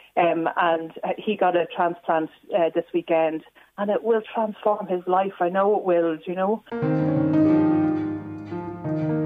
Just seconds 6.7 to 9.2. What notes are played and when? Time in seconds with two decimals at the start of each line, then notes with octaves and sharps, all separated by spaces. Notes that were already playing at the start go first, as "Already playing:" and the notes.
6.71 A#3
6.82 D#3 C4
6.99 G2
7.08 C#4
7.16 D#3
7.33 G#2 D#4
7.45 G4
7.49 F3
7.59 G4
7.67 G#2 F4
7.83 G#2 F4
8.00 G#2
8.17 G#2
8.34 G#2
8.51 F3
8.68 F3
8.84 D#3 D#4
9.02 D#3
9.09 A#3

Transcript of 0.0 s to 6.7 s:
Um, and he got a transplant uh, this weekend and it will transform his life. I know it will, you know?